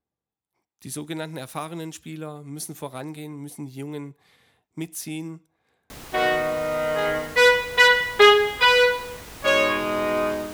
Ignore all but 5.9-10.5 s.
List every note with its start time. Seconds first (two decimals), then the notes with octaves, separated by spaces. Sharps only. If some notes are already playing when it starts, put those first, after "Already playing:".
6.12 D#3 B3 D#4 F#4
6.94 G#4
7.35 B4
7.76 B4
8.18 G#4
8.59 B4
9.42 B2 G#3 D#4 C#5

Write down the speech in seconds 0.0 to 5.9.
Die sogenannten erfahrenen Spieler müssen vorangehen, müssen die Jungen mitziehen